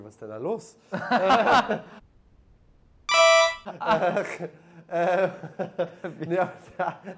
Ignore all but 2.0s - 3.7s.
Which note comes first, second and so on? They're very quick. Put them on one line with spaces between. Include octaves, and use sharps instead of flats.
D6 B5 E5